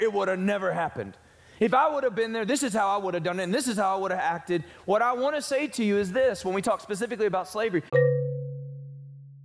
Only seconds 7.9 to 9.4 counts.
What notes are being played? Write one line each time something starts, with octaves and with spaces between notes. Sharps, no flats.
C#3 B4 C5 A#6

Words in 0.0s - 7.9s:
it would have never happened. If I would have been there, this is how I would have done it, and this is how I would have acted. What I want to say to you is this when we talk specifically about slavery,